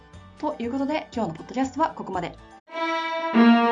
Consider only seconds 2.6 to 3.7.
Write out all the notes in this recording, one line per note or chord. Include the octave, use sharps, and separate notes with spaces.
E4
A#3